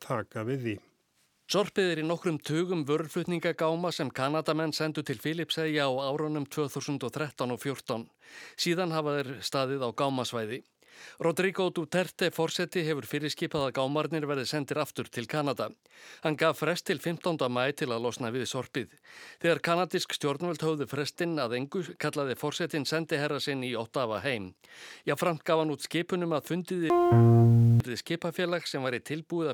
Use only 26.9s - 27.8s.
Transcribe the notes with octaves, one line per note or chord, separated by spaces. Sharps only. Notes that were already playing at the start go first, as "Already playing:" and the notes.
Already playing: F4
A#2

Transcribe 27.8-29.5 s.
yrði skipafélag sem væri tilbúið